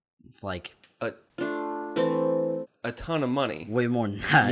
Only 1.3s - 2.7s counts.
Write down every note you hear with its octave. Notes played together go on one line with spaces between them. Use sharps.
A3 D4 F4
E3 A3 C4